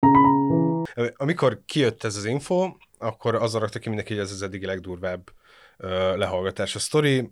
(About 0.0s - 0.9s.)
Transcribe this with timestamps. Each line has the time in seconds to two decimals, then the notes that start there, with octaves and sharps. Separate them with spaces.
0.03 C#3 A#5
0.15 B5
0.24 A#5
0.50 E3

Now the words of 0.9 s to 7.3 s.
amikor kijött ez az info, akkor azzal rakta ki mindenki, hogy ez az eddigi legdurvább lehallgatás a sztori.